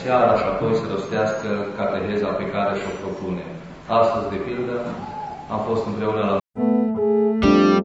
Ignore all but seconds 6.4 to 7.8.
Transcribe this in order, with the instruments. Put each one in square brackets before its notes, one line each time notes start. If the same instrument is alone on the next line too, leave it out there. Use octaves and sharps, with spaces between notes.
[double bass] A3 [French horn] B3
[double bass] A3 [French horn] G#4
[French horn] F2 [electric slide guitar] G3 [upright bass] D4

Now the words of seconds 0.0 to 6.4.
seara și apoi să rostească cateheza pe care și-o propune. Astăzi, de pildă, am fost împreună la